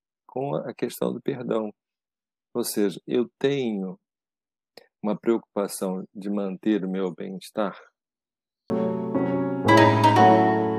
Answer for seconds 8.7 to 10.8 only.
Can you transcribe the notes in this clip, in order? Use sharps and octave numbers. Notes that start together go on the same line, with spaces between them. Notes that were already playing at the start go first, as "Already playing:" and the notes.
Already playing: C3 F#3 A3
C3 F#3 C#4
A2 G#3 C#4 E4 G#4 C#5
D#4
D#4
F#3 A3 C#4 E4 F#4 A4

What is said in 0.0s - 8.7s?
com a questão do perdão. Ou seja, eu tenho uma preocupação de manter o meu bem-estar